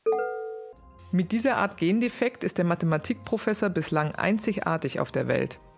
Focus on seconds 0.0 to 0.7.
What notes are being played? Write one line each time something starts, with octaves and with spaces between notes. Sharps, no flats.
A4
F#5
B4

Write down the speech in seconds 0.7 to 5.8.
Mit dieser Art Gendefekt ist der Mathematikprofessor bislang einzigartig auf der Welt.